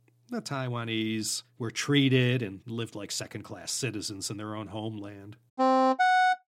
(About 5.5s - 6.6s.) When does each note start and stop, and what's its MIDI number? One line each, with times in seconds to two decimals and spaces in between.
5.59 5.92 60
5.99 6.32 78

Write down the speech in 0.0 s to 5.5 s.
the Taiwanese were treated and lived like second class citizens in their own homeland.